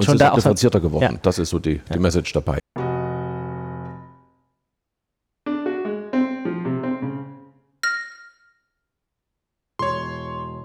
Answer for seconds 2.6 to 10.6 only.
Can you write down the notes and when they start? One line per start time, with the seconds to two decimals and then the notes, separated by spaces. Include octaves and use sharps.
2.76 F1 F#4 D#5
5.46 D4
5.66 F#4
5.85 G#3
6.13 C4
6.45 F3
6.65 C3
6.83 C4
7.02 C#3
7.83 F6 A#6
9.79 E1 C#5 C6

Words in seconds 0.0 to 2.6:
und es ist differenzierter geworden. Ja. Das ist so die, die Message dabei.